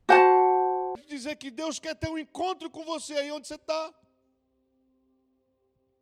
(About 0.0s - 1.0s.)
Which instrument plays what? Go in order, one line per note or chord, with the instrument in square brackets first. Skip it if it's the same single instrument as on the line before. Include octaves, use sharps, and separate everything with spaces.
[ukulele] F#4 C5 F#5 A5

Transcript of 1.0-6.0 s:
te dizer que Deus quer ter um encontro com você aí onde você está.